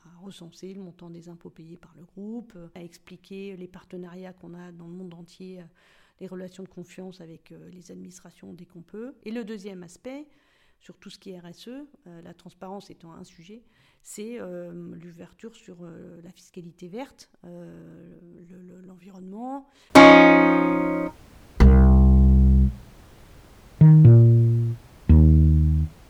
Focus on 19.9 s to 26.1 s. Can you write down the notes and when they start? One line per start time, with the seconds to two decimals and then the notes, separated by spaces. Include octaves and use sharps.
19.95 F3 C#4 D#4
21.60 C2
23.81 D#3
24.05 A#2
25.09 D#2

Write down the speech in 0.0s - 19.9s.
recenser le montant des impôts payés par le groupe, à expliquer les partenariats qu'on a dans le monde entier, les relations de confiance avec les administrations dès qu'on peut. Et le deuxième aspect, sur tout ce qui est RSE, euh, la transparence étant un sujet, c'est euh, l'ouverture sur euh, la fiscalité verte, l'environnement,